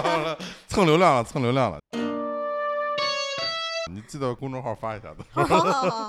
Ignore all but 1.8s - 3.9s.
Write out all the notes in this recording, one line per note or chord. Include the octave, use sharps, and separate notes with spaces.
A#3 D4 D5 D#5
C#5
E5